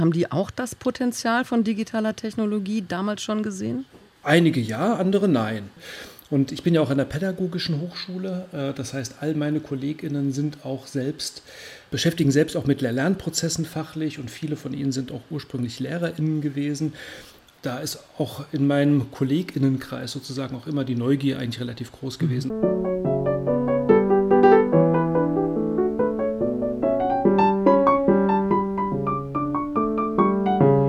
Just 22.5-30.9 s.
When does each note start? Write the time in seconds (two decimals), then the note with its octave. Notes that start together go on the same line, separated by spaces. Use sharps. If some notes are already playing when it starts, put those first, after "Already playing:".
Already playing: A3
22.63 F#3 D5
22.84 C#5
23.04 C#3 E5
23.26 D5
23.47 B3 D5
23.68 C#5
23.89 G3 A4
24.10 G4
24.31 B3 G4
24.43 G4
24.52 A4
24.72 E3 C#5
24.94 B4
25.15 D4 B4
25.36 G4
25.56 A3
25.78 F#4
25.99 A3 B4
26.19 C#5
26.40 B2 D5
26.62 D5
26.82 C#4 E5
27.00 F#5
27.10 G5
27.25 G3
27.38 A5
27.66 C#4 B5
27.87 C#6
28.08 G3
28.29 A5
28.51 G3 B5
28.78 B5
28.92 C#3
29.07 D6
29.35 D4 D6
29.55 C#6
29.76 A3 D6
29.98 D6
30.18 G3 C#6
30.46 F#5
30.60 C#3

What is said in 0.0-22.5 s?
Haben die auch das Potenzial von digitaler Technologie damals schon gesehen? Einige ja, andere nein. Und ich bin ja auch an der pädagogischen Hochschule. Äh, das heißt, all meine KollegInnen sind auch selbst, beschäftigen selbst auch mit Lernprozessen fachlich und viele von ihnen sind auch ursprünglich LehrerInnen gewesen da ist auch in meinem KollegInnenkreis sozusagen auch immer die Neugier eigentlich relativ groß gewesen